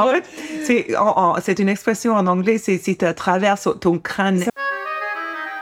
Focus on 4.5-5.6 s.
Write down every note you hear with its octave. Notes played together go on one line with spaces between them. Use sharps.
C#5
G4
D#5
G#4
E4
D#4
G5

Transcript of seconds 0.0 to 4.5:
En fait, c'est en- en- c'est une expression en anglais, c'est si tu traverses ton crâne c'est